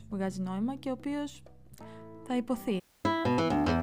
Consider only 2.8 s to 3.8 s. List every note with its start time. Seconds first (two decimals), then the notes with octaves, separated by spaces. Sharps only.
3.05 E4
3.25 B2
3.38 E3
3.50 D2
3.66 E2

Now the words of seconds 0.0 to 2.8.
βγάζει νόημα και ο οποίος θα υποθεί